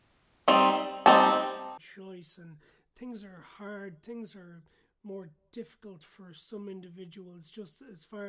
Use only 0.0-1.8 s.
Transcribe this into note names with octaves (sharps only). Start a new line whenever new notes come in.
G3 C4 D#4
G3 C4 D#4 A5